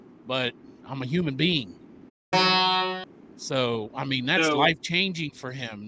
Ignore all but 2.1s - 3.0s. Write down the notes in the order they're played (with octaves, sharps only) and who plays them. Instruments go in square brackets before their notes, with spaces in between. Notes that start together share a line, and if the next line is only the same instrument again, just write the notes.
[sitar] F#3